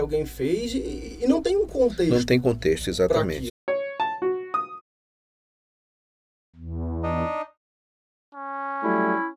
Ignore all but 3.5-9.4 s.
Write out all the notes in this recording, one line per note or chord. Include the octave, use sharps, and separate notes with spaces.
C#5
A5
F#4
D#6
E2
D4 D#4 D#5
C#4
F#3 G3 A3 E4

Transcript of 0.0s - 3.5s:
alguém fez e, e não tem um contexto. Não tem contexto, exatamente.